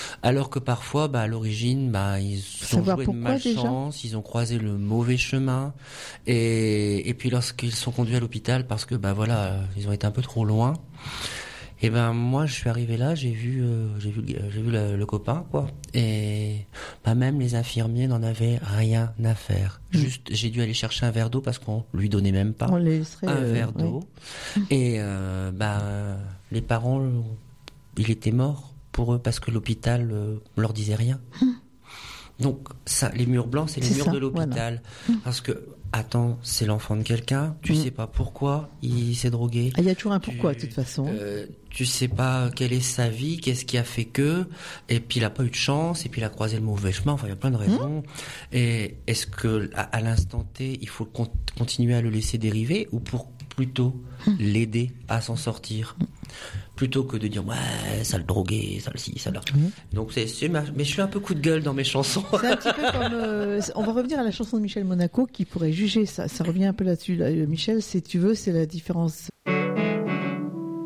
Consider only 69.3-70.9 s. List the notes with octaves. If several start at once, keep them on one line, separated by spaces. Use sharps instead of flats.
D3 F#3 A4
B4
E3 G#3 A4
D3 F#3 C#4
C#4
D4
E4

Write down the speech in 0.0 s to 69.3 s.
Alors que parfois, bah, à l'origine, bah, ils ont joué de malchance, ils ont croisé le mauvais chemin. Et, et puis lorsqu'ils sont conduits à l'hôpital parce que, bah, voilà, ils ont été un peu trop loin. Et ben moi je suis arrivé là, j'ai vu euh, j'ai vu le- j'ai vu le, le copain quoi et bah même les infirmiers n'en avaient rien à faire. Juste j'ai dû aller chercher un verre d'eau parce qu'on lui donnait même pas On les laisserait, un euh, verre oui. d'eau et euh, bah les parents il était mort pour eux parce que l'hôpital euh, leur disait rien. Donc ça, les murs blancs, c'est les murs ça, de l'hôpital. Parce que, attends, c'est l'enfant de quelqu'un, tu Mm. sais pas pourquoi il s'est drogué. Ah, Il y a toujours un pourquoi, Tu- de toute façon. Euh, tu sais pas quelle est sa vie, qu'est-ce qui a fait que, et puis il a pas eu de chance, et puis il a croisé le mauvais chemin, enfin il y a plein de raisons. Et est-ce que à, à l'instant T, il faut con- continuer à le laisser dériver, ou pour plutôt l'aider à s'en sortir? Plutôt que de dire ouais ça le droguer ça le ci ça le donc c'est c'est ma- mais je suis un peu coup de gueule dans mes chansons C'est un petit peu comme. euh, on va revenir à la chanson de Michel Monaco qui pourrait juger ça. Ça revient un peu là-dessus. là. Euh, Michel, si tu veux, c'est la différence.